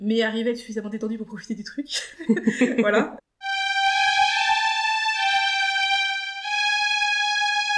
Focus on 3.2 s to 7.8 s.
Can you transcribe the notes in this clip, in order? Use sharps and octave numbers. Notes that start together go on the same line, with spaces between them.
G5
G#5
A5
A5
G5
G#5